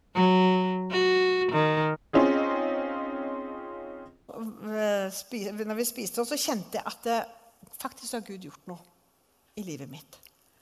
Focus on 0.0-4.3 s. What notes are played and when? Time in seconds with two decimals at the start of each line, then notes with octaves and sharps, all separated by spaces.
0.15 F#3
0.91 F#4
1.52 D#3
2.13 C4 C#4 D#4 F4 G#4